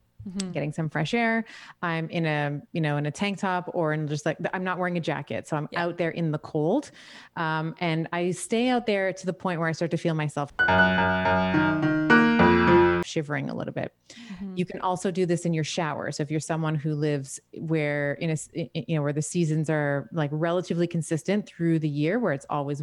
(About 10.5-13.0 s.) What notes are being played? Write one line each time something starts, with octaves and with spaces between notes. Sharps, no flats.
F#6
F#2
F#6
F#2
F#2
D#3
D#3
A#3 F#6
F2
F3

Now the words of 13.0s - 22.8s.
shivering a little bit. Mm-hmm. You can also do this in your shower. So if you're someone who lives where in a, you know, where the seasons are like relatively consistent through the year, where it's always